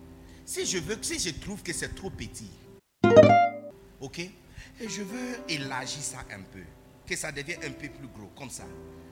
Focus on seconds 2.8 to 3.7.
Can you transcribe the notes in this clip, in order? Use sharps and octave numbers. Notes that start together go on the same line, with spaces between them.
F4
A#4
D#5
D5
F5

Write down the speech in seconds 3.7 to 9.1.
ok, et je veux élargir ça un peu, que ça devienne un peu plus gros, comme ça.